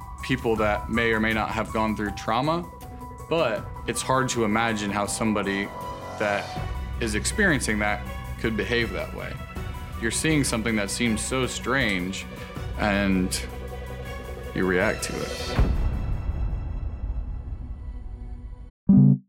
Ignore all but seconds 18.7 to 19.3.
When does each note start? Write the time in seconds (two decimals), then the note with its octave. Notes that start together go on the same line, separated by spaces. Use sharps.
18.89 G3
18.93 B3
18.97 C#3